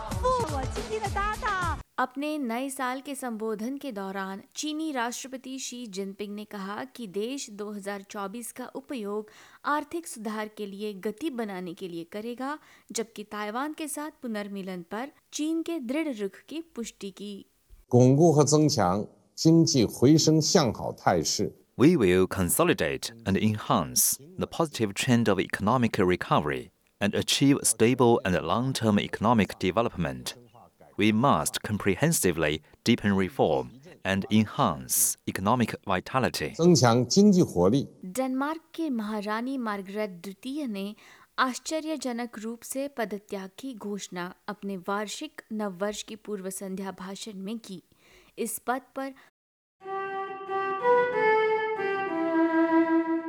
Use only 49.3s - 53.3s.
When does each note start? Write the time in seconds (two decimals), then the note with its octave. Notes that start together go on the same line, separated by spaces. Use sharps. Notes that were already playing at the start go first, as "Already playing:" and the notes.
49.84 G4
50.48 G4
50.81 B4
51.13 A4
51.77 G4
52.10 E4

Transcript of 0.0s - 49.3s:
父我亲近的搭档。अपने नए साल के संबोधन के दौरान चीनी राष्ट्रपति शी जिनपिंग ने कहा कि देश 2024 का उपयोग आर्थिक सुधार के लिए गति बनाने के लिए करेगा जबकि ताइवान के साथ पुनर्मिलन पर चीन के दृढ़ रुख की पुष्टि की 巩固和增强 经济回升向好态势， we will consolidate and enhance the positive trend of economic recovery and achieve stable and long term economic development. We must comprehensively deepen reform and enhance economic vitality. Denmark की महारानी मार्गरेट द्वितीय आश्चर्यजनक रूप से पदत्याग की घोषणा अपने वार्षिक नववर्ष की पूर्व संध्या भाषण में की इस पद पर